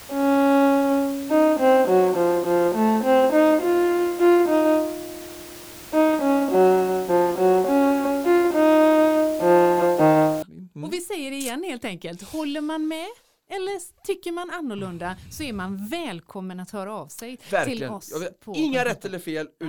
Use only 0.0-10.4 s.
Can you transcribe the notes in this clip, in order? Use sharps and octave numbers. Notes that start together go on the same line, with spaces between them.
C#4
D#4
C4
F#3
F3
F3
A3
C4
D#4
F4
F4
D#4
D#4
C#4
F#3
F3
F#3
C#4
F4
D#4
F3
D#3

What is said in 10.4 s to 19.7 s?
mm. Och vi säger det igen helt enkelt. Håller man med eller tycker man annorlunda så är man välkommen att höra av sig till Verkligen. oss. Jag vet, på inga rätt eller fel Nej.